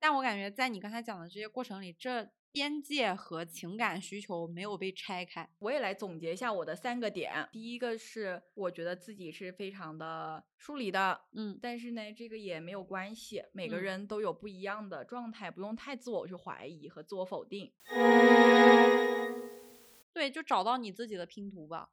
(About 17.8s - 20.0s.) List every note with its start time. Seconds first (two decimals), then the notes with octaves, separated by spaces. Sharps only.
17.91 A#3 B3 G#4 A#6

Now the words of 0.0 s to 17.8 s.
但我感觉在你刚才讲的这些过程里，这边界和情感需求没有被拆开。我也来总结一下我的三个点。第一个是，我觉得自己是非常的疏离的，嗯，但是呢，这个也没有关系，每个人都有不一样的状态，不用太自我去怀疑和自我否定。